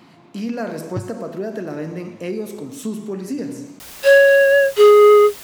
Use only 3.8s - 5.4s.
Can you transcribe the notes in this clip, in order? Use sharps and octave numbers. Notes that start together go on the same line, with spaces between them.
C#5
G#4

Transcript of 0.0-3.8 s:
y la respuesta patrulla te la venden ellos con sus policías.